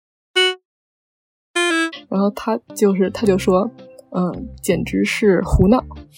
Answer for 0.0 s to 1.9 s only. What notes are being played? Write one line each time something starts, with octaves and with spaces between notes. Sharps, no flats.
F#4
F4
E4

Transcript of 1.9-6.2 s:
然后他就是他就说，嗯，简直是胡闹。